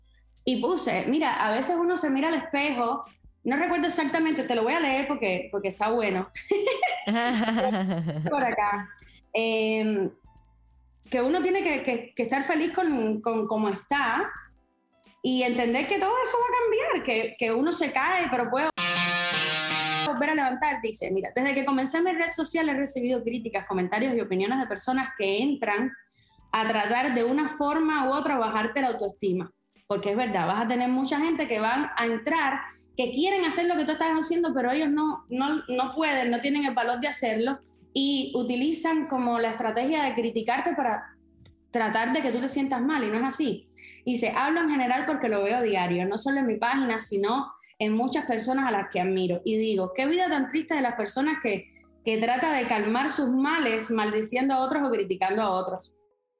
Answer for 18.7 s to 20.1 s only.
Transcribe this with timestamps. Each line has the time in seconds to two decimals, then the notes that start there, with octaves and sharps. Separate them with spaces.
18.79 F3
18.97 F3
19.34 D#3
19.71 D#3